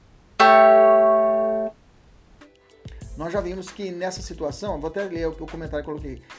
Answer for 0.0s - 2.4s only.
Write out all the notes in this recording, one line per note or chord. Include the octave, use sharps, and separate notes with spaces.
A3 G4 C#5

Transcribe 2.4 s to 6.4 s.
nós já vimos que nessa situação, vou até ler o comentário que eu coloquei,